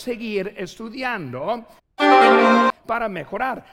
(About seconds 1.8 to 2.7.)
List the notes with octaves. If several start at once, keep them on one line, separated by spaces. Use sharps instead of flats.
D4 G4
C4
A#3
A3
A#3 C5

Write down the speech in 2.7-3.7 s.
para mejorar.